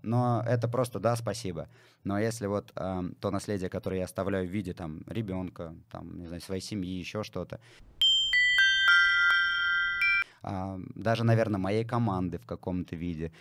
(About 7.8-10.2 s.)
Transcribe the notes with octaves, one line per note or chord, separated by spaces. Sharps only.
G7
B6
G6
F6
F6
D7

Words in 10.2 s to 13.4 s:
э, даже, наверное, моей команды в каком-то виде.